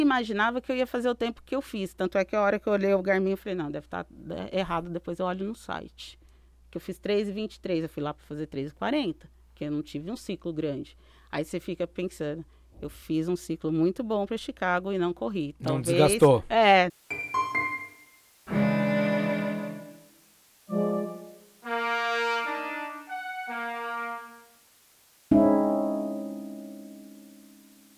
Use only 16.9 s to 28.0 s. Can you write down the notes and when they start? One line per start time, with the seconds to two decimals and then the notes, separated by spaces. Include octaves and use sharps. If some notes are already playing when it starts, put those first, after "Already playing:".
17.10 D7
17.34 C6
17.55 C7
18.49 C#3 E3 G#3 D4
20.70 F3 G#3 D5
21.65 A#3
22.45 D4 D#4
23.09 F#5
23.48 A#3
25.31 G#3 C4 C#4 D#4 E4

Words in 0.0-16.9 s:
imaginava que eu ia fazer o tempo que eu fiz. Tanto é que a hora que eu olhei o Garmin, eu falei, não, deve estar tá, é, errado. Depois eu olho no site. Que eu fiz 3,23, eu fui lá para fazer 3,40, que eu não tive um ciclo grande. Aí você fica pensando, eu fiz um ciclo muito bom para Chicago e não corri. Talvez, não desgastou. É,